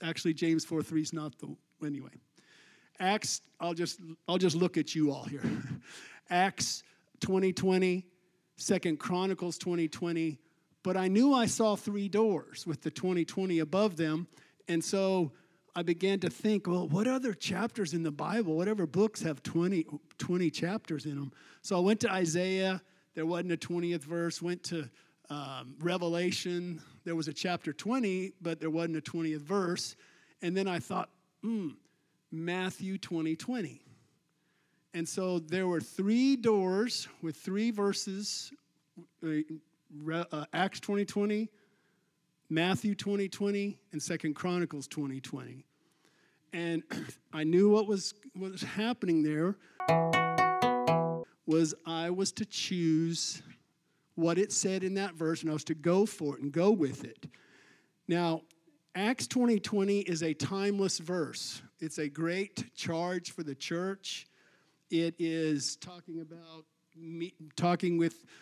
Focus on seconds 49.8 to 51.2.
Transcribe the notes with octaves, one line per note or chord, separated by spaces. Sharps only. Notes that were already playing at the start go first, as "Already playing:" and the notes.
Already playing: F#4
E3
F#4
F#4
B3
E3